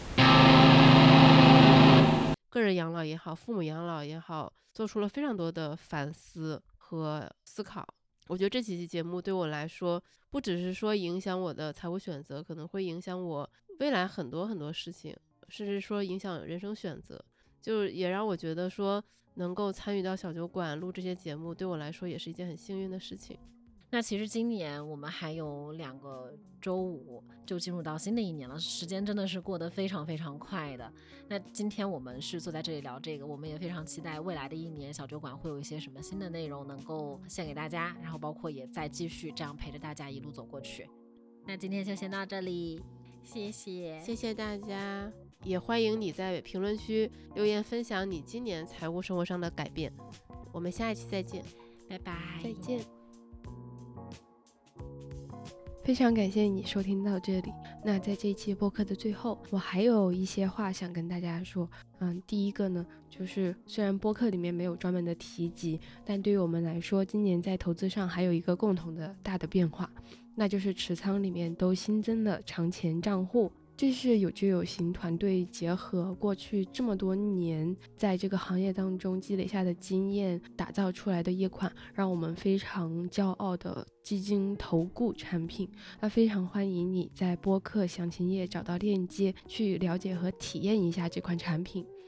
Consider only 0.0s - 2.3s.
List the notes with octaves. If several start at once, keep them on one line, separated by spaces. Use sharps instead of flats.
D#2 C3